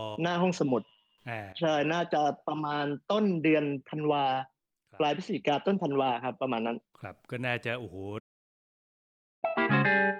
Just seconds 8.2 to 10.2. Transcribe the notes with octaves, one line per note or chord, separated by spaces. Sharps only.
E5
A#3 E4 G4
C#3 G#3 C#4 F#4 C5
G3 G#4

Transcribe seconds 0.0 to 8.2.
หน้าห้องสมุดอ่าใช่น่าจะประมาณต้นเดือนธันวาครับปลายพฤศจิกาต้นธันวาครับประมาณนั้น ครับ ก็น่าจะโอ้โห